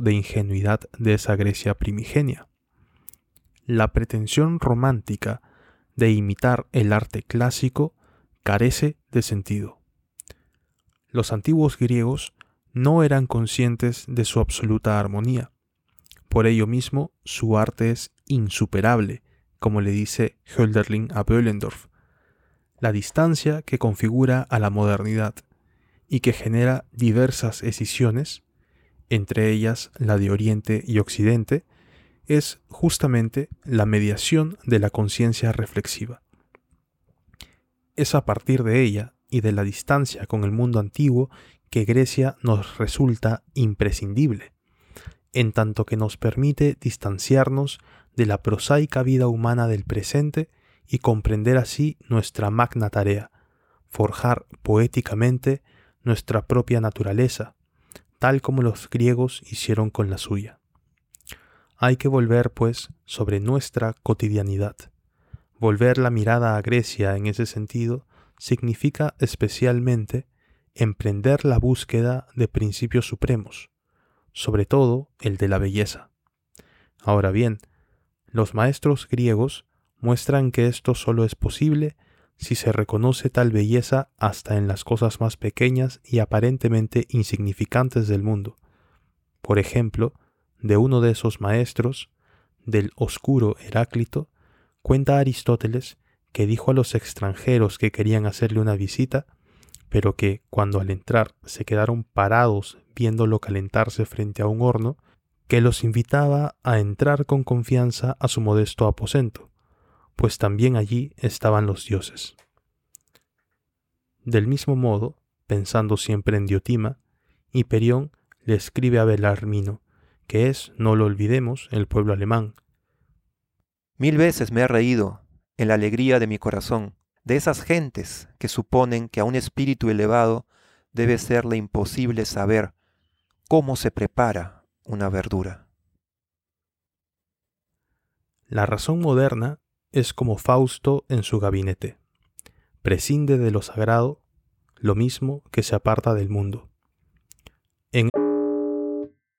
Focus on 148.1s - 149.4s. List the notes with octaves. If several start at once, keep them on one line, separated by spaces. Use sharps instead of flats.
D4 G#4 D5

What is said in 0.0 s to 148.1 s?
de ingenuidad de esa Grecia primigenia la pretensión romántica de imitar el arte clásico carece de sentido. Los antiguos griegos no eran conscientes de su absoluta armonía. Por ello mismo, su arte es insuperable, como le dice Hölderlin a Böllendorf. La distancia que configura a la modernidad y que genera diversas escisiones, entre ellas la de Oriente y Occidente, es justamente la mediación de la conciencia reflexiva. Es a partir de ella y de la distancia con el mundo antiguo que Grecia nos resulta imprescindible, en tanto que nos permite distanciarnos de la prosaica vida humana del presente y comprender así nuestra magna tarea, forjar poéticamente nuestra propia naturaleza, tal como los griegos hicieron con la suya. Hay que volver, pues, sobre nuestra cotidianidad. Volver la mirada a Grecia en ese sentido significa especialmente emprender la búsqueda de principios supremos, sobre todo el de la belleza. Ahora bien, los maestros griegos muestran que esto solo es posible si se reconoce tal belleza hasta en las cosas más pequeñas y aparentemente insignificantes del mundo. Por ejemplo, de uno de esos maestros, del oscuro Heráclito, cuenta Aristóteles que dijo a los extranjeros que querían hacerle una visita, pero que cuando al entrar se quedaron parados viéndolo calentarse frente a un horno, que los invitaba a entrar con confianza a su modesto aposento, pues también allí estaban los dioses. Del mismo modo, pensando siempre en Diotima, Hiperión le escribe a Belarmino que es, no lo olvidemos, el pueblo alemán. Mil veces me he reído, en la alegría de mi corazón, de esas gentes que suponen que a un espíritu elevado debe serle imposible saber cómo se prepara una verdura. La razón moderna es como Fausto en su gabinete. Prescinde de lo sagrado, lo mismo que se aparta del mundo. En